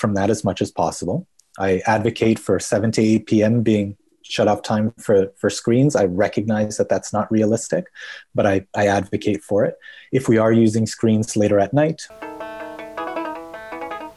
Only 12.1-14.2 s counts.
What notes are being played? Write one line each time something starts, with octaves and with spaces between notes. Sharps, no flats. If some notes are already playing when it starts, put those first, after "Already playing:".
Already playing: A3
D#3 A4
A3
D#3
A3
E3 G#4
F#4
A3 E4
D#4
E3
A3
E3 B3
C#4
A3 G#4
D#4